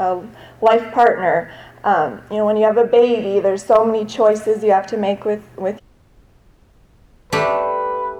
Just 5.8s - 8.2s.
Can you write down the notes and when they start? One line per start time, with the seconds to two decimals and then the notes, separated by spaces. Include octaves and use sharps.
7.33 A3 D4 G4 B4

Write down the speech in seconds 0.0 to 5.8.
a life partner. Um, you know, when you have a baby, there's so many choices you have to make with, with